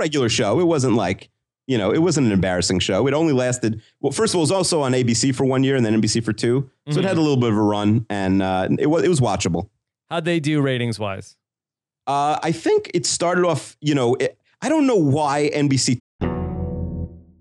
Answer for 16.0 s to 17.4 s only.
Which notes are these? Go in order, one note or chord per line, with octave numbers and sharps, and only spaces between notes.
F1 E2 F#3 B3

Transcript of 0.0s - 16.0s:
regular show. It wasn't like you know, it wasn't an embarrassing show. It only lasted well. First of all, it was also on ABC for one year and then NBC for 2 so it had a little bit of a run, and uh, it was it was watchable. How'd they do ratings wise? Uh, I think it started off, you know, it, I don't know why NBC